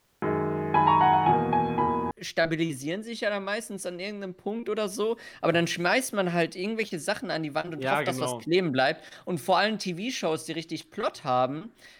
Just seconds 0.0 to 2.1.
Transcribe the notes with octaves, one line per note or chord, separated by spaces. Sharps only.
F#2 D#3 G#3
F#2 D#3 G#3 G#5 B5
A#5 C#6
F#5 A#5
F#5
E2 B2 A#3 G#5
G#5
E2 B2 A#3 G#5 B5